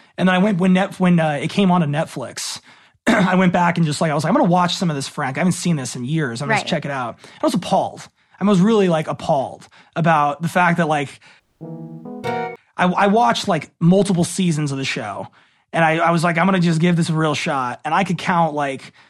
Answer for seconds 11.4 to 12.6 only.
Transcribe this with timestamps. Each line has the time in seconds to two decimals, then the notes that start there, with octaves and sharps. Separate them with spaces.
11.61 D#3 E3 A#3
12.05 G#3 B3
12.24 E3 A#3 F#4 A#4 B4 F#5